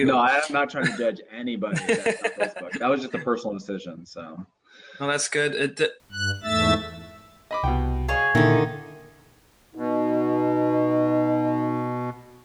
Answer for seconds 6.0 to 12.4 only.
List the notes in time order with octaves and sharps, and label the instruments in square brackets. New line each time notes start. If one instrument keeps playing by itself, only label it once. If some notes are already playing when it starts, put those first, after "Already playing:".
[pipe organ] G2 F#6
E2 G#2 A3 E5 E6 A6
[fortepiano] D#5 B5 D6
[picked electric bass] C2 [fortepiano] B2 F#5 G5
[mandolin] G#4 C#5 D#5 [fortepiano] F5 C#6
[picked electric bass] A#2 [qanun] D3 D#3 [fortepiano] E4
[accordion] B2 [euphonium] D#4